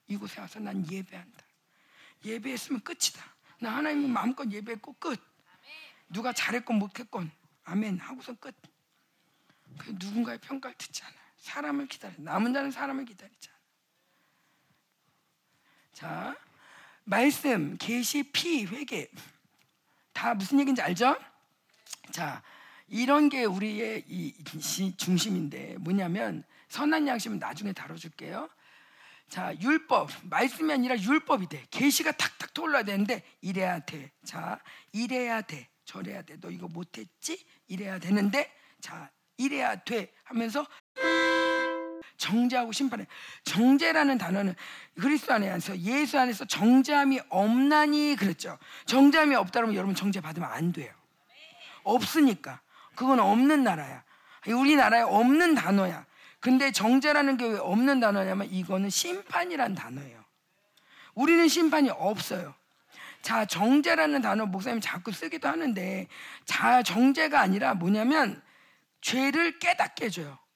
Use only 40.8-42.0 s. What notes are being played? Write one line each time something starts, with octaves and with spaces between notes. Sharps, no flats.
E4 C5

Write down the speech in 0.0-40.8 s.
이곳에 와서 난 예배한다. 예배했으면 끝이다. 나 하나님 마음껏 예배했고 끝. 누가 잘했건 못했건 아멘 하고선 끝. 그 누군가의 평가를 듣지 않아. 사람을 기다려. 남은 자는 사람을 기다리지 않아. 자, 말씀, 계시, 피, 회개. 다 무슨 얘기인지 알죠? 자, 이런 게 우리의 이 중심인데 뭐냐면 선한 양심은 나중에 다뤄줄게요. 자, 율법, 말씀이 아니라 율법이 돼. 계시가 탁탁 떠올라야 되는데 이래야 돼. 자, 이래야 돼. 저래야 돼. 너 이거 못했지? 이래야 되는데 자, 이래야 돼 하면서